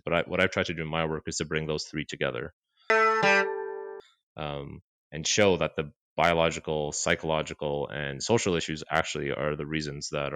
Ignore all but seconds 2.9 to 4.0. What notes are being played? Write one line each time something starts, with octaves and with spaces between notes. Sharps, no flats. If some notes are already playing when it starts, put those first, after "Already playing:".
Already playing: A3
G3